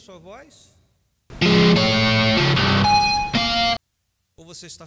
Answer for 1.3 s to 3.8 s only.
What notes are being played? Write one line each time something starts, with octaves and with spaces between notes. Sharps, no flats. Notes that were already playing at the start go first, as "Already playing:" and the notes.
F3 G#3
A3 C#5
C#3 F3
C2 G2
G#5
A#3 F5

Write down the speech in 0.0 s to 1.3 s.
sua voz?